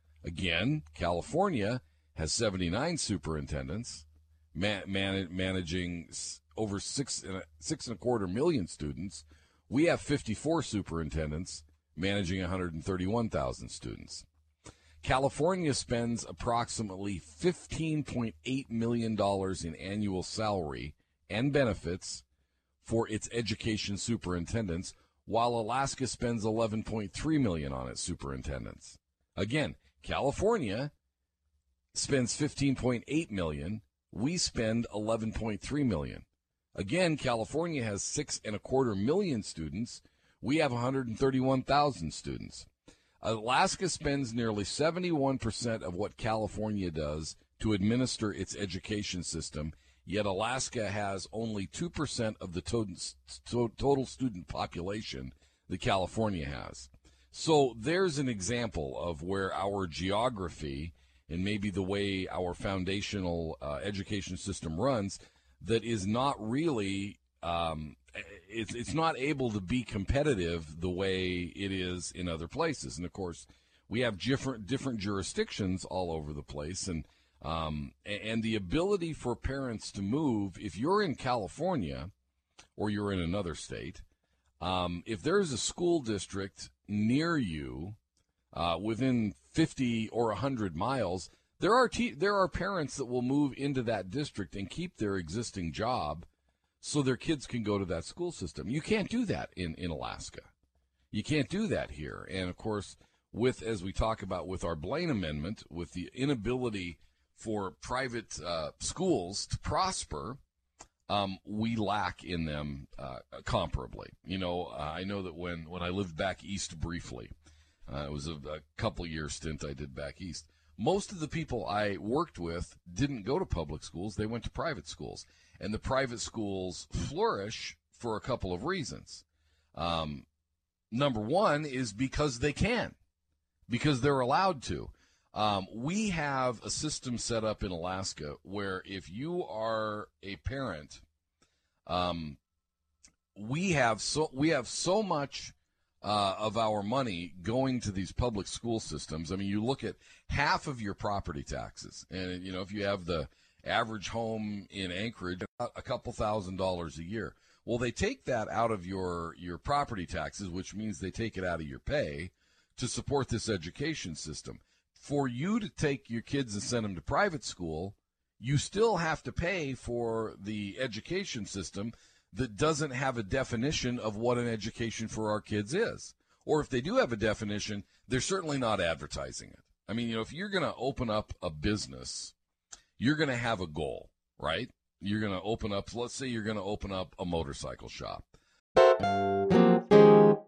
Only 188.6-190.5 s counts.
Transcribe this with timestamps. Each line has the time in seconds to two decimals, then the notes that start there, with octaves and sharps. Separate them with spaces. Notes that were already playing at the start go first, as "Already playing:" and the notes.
188.77 F#4 A4 A#4 C5 E5 F#5
189.00 G2 F5
189.50 F3 F#3 G#3 A#3 C4
189.91 D#3 F3 G#3 C#4 G4 G#4